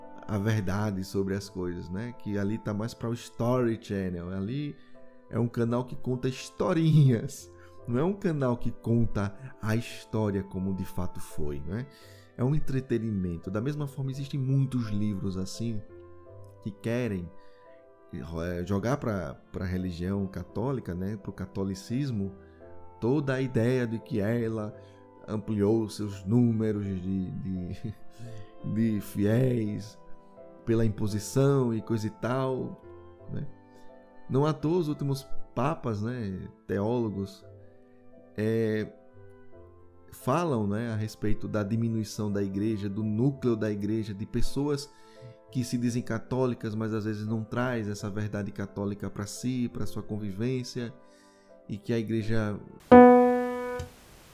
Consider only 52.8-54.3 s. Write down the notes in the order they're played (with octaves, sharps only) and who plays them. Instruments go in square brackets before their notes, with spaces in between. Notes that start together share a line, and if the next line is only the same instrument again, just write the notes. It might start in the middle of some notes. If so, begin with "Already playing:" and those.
[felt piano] B3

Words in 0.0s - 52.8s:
a verdade sobre as coisas, né? Que ali tá mais para o Story Channel. Ali é um canal que conta historinhas. Não é um canal que conta a história como de fato foi, né? É um entretenimento. Da mesma forma, existem muitos livros assim que querem eh, jogar para a religião católica, né? Para o catolicismo, toda a ideia de que ela ampliou seus números de, de, de fiéis pela imposição e coisa e tal. Né? Não à toa os últimos papas, né, teólogos, é, falam né, a respeito da diminuição da igreja, do núcleo da igreja, de pessoas que se dizem católicas, mas às vezes não traz essa verdade católica para si, para sua convivência, e que a igreja